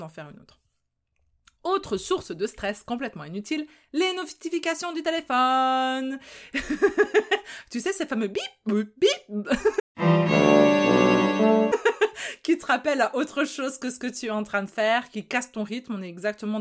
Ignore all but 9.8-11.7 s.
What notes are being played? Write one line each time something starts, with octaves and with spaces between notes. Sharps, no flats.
E3 F3 G3
D2 G3 D4 C#5
B1
A3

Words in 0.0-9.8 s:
d'en faire une autre. Autre source de stress complètement inutile, les notifications du téléphone. tu sais, ces fameux bip, bip,